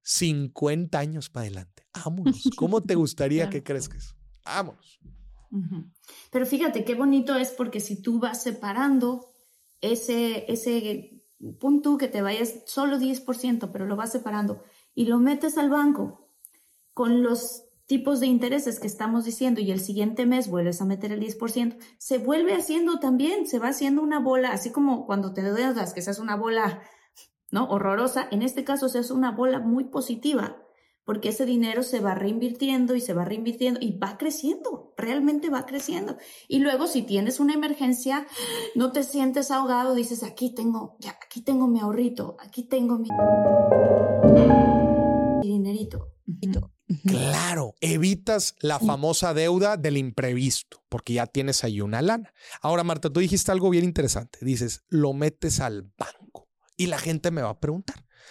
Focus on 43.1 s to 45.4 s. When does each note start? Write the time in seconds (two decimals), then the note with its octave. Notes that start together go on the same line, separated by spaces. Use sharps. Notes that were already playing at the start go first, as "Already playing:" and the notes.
Already playing: G#2 G#5
43.19 D#5
43.45 D5
43.71 C5
43.82 D5
43.91 C5
44.23 D2 C3 D#3 A#3 D4 D5
44.50 G#5